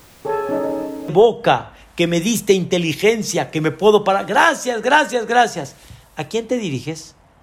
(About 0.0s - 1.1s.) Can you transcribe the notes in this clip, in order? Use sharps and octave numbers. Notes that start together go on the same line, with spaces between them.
G#4 A4 C#5 G#5 A5
C#4 D#4 D#5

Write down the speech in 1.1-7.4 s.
boca, que me diste inteligencia, que me puedo parar. Gracias, gracias, gracias. ¿A quién te diriges?